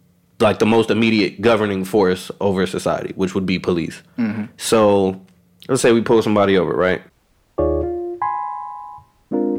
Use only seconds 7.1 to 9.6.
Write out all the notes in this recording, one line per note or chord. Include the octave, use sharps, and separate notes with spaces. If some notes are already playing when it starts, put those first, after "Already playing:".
D#2 D#4 F4 G#4 C#5 D5
F4
G#5 B5 C6
G#3 C4 D4 F4 A#4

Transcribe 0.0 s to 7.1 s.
like the most immediate governing force over society, which would be police. Mm-hmm. So let's say we pull somebody over, right?